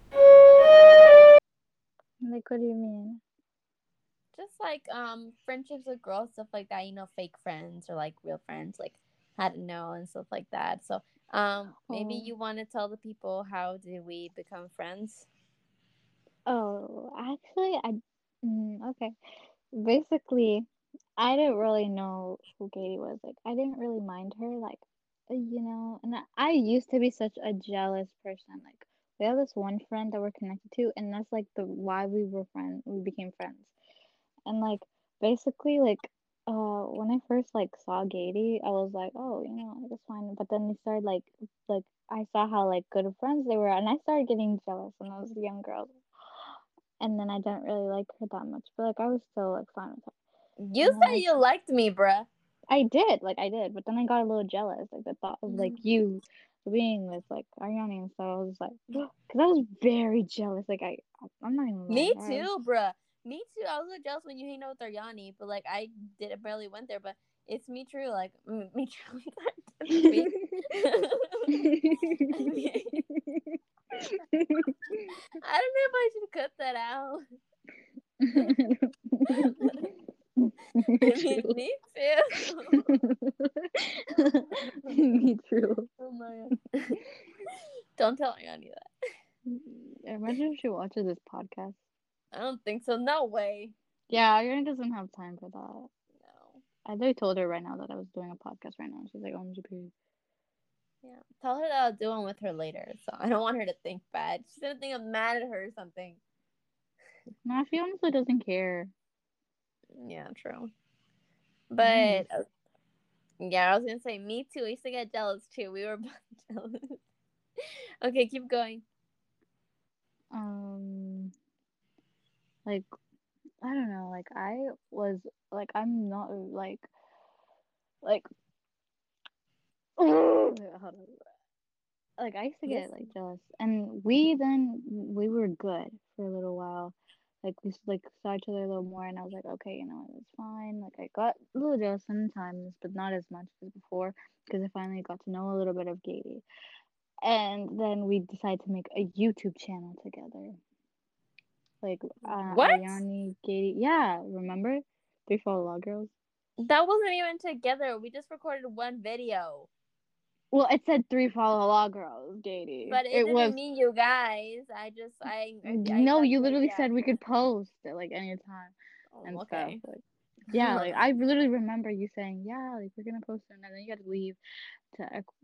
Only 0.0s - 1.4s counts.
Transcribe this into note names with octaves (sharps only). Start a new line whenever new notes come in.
C#5
D#5
D5